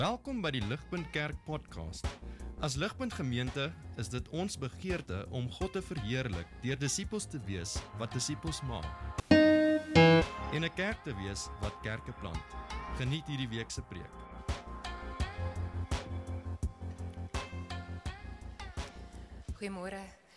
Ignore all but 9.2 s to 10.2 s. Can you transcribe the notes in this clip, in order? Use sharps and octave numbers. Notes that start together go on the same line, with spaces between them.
D#4
E3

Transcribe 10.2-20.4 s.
en 'n kerk te wees wat kerke plant. Geniet hierdie week se preek. Goeiemôre.